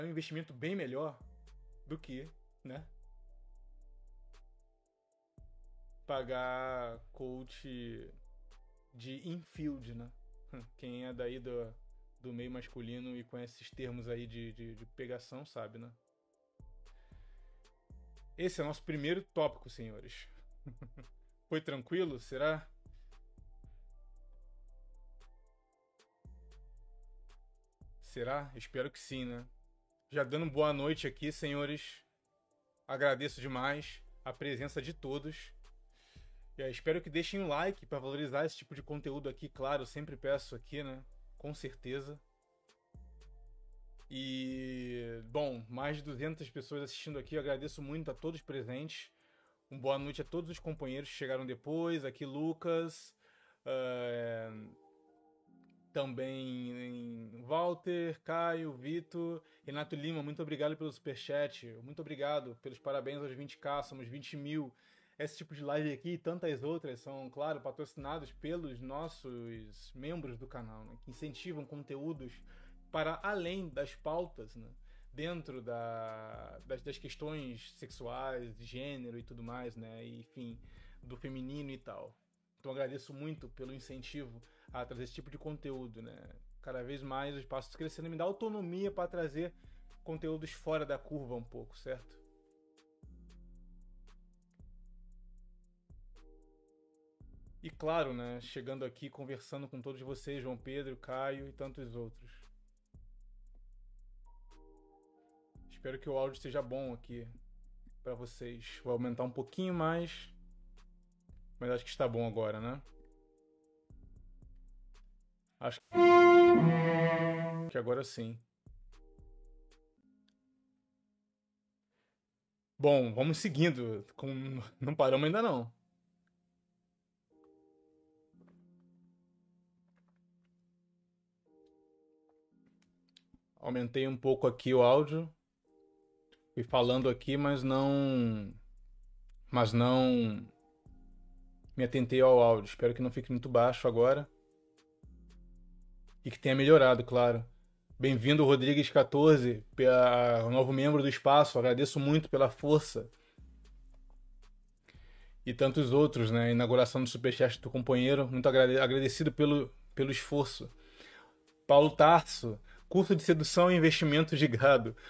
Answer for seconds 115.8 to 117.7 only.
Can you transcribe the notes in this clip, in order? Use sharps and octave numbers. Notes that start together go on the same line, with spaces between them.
F4
E3